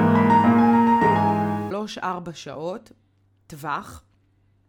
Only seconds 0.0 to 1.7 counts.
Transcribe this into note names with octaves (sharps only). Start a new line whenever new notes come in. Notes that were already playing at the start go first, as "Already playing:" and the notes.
Already playing: G#2 E3 A#3
B5
A#5
A#2 A#3
G#5
A#5
A#5
G#2 E3 G#3 A#5
G#5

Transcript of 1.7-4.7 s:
3-4 שעות טווח,